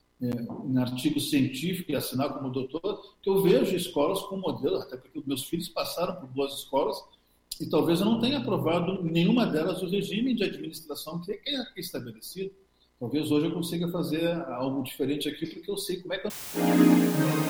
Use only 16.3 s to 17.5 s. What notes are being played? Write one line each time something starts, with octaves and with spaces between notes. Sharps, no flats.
F3 A#3 C4 D4 D#4 G#4
D3 D#3 C#4 D#4 C5 D#6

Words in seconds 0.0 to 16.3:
é, em artigo científico e assinar como doutor, que eu vejo escolas como modelo, até porque meus filhos passaram por boas escolas e talvez eu não tenha aprovado nenhuma delas o regime de administração que é estabelecido. Talvez hoje eu consiga fazer algo diferente aqui, porque eu sei como é que eu